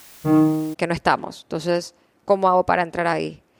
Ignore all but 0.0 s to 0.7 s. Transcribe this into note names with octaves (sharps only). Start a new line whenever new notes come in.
D#3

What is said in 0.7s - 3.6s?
Que no estamos. Entonces, ¿cómo hago para entrar ahí?